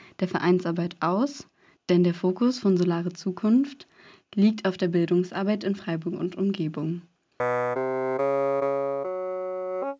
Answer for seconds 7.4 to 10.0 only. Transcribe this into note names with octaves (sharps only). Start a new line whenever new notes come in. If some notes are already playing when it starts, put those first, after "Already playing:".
Already playing: B2
C3
C#3
C#3
F#3
C#4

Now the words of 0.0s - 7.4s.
der Vereinsarbeit aus, denn der Fokus von Solare Zukunft liegt auf der Bildungsarbeit in Freiburg und Umgebung.